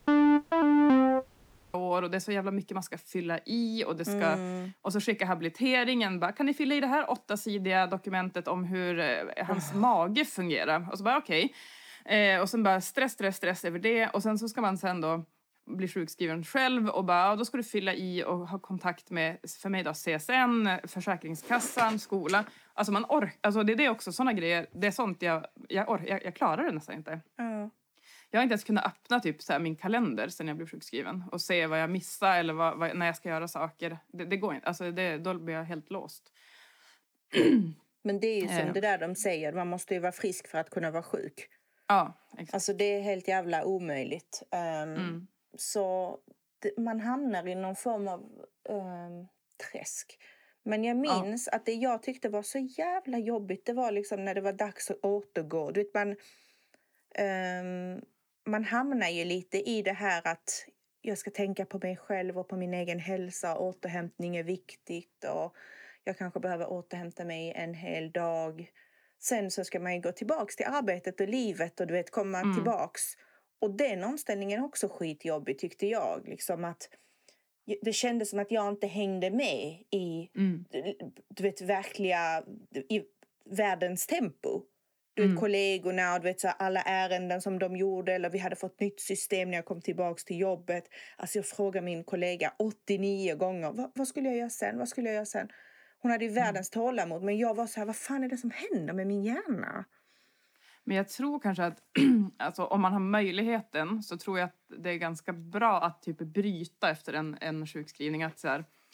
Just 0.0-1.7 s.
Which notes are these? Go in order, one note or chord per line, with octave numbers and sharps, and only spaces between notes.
D4
E4
D4
C4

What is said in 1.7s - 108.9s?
år. Och det är så jävla mycket man ska fylla i. Och, det ska, mm. och så skicka habiliteringen. Bara, kan ni fylla i det här åttasidiga dokumentet om hur eh, hans oh. mage fungerar? Och så bara okej. Okay. Eh, och sen bara stress, stress, stress över det. Och sen så ska man sen då blir sjukskriven själv och bara, ja, då ska du fylla i och ha kontakt med, för mig då, CSN, Försäkringskassan, skola. Alltså man orkar, alltså det är det också, sådana grejer, det är sånt jag, jag, ork, jag, jag klarar det nästan inte. Mm. Jag har inte ens kunnat öppna typ så min kalender sen jag blev sjukskriven och se vad jag missar eller vad, vad, när jag ska göra saker. Det, det går inte, alltså det, då blir jag helt låst. Men det är ju som mm. det där de säger, man måste ju vara frisk för att kunna vara sjuk. Ja, exakt. Alltså det är helt jävla omöjligt. Um, mm. Så man hamnar i någon form av um, träsk. Men jag minns ja. att det jag tyckte var så jävla jobbigt, det var liksom när det var dags att återgå. Du vet, man, um, man hamnar ju lite i det här att jag ska tänka på mig själv och på min egen hälsa. Återhämtning är viktigt och jag kanske behöver återhämta mig en hel dag. Sen så ska man ju gå tillbaks till arbetet och livet och du vet komma mm. tillbaks. Och den omställningen är också skitjobbig tyckte jag. Liksom att det kändes som att jag inte hängde med i mm. du vet, verkliga i världens tempo. Du vet, mm. kollegorna och du vet, så alla ärenden som de gjorde eller vi hade fått nytt system när jag kom tillbaks till jobbet. Alltså jag frågade min kollega 89 gånger. Va, vad skulle jag göra sen? Vad skulle jag göra sen? Hon hade ju mm. världens tålamod men jag var så här, vad fan är det som händer med min hjärna? Men jag tror kanske att alltså, om man har möjligheten så tror jag att det är ganska bra att typ bryta efter en, en sjukskrivning. Att, så här,